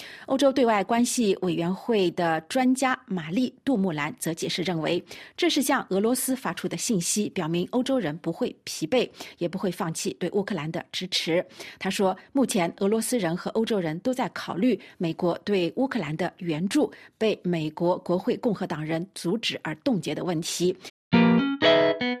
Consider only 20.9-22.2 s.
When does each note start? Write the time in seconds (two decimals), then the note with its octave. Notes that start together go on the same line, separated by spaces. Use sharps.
21.13 F3 A#3 G4 B4
21.39 C#4
21.62 D#4 G#4 B4 C#5 E5
22.01 B3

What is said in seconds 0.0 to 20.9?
欧洲对外关系委员会的专家玛丽·杜穆兰则解释认为，这是向俄罗斯发出的信息，表明欧洲人不会疲惫，也不会放弃对乌克兰的支持。他说。目前俄罗斯人和欧洲人都在考虑美国对乌克兰的援助被美国国会共和党人阻止而冻结的问题。